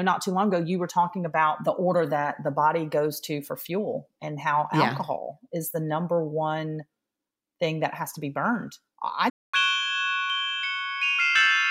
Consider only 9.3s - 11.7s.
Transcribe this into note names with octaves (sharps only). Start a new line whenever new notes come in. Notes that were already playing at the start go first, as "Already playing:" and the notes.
C#6 F#6 G#6 D7 E7 G7
G7
C#7
D#7 F7
F6 C7 E7
E6 G6 A6 C#7 E7 F#7